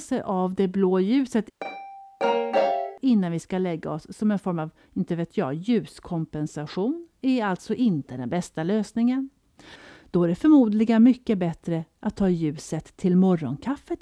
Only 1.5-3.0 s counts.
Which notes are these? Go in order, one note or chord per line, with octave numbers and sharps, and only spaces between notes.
G5
A#3 A#4 C#5 G5
G4 A4 C#5 E5 F5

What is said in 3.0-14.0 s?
innan vi ska lägga oss som en form av, inte vet jag, ljuskompensation är alltså inte den bästa lösningen. Då är det förmodligen mycket bättre att ta ljuset till morgonkaffet